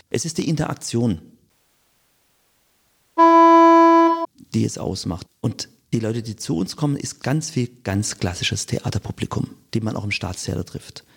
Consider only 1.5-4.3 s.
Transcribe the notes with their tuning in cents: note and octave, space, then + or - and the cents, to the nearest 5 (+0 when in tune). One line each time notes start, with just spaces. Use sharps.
E4 +15